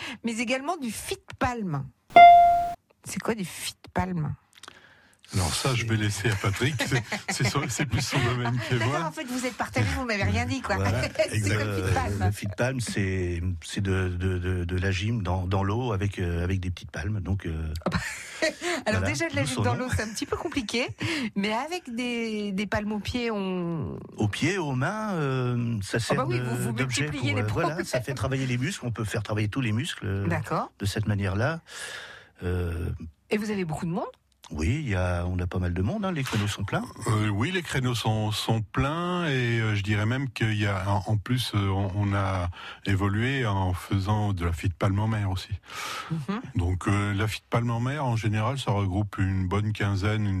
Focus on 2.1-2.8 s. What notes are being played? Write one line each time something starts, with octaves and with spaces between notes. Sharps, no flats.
F5